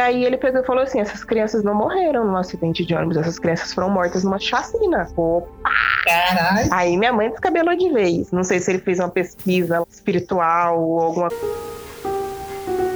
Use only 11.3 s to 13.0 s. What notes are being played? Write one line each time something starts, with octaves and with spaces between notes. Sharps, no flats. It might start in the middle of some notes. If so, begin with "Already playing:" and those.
Already playing: A#4
G#4
G4
F#4
F#4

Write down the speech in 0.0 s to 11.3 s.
aí ele pegou e falou assim: essas crianças não morreram num acidente de ônibus, essas crianças foram mortas numa chacina. Opa! Caralho. Aí minha mãe descabelou de vez. Não sei se ele fez uma pesquisa espiritual ou alguma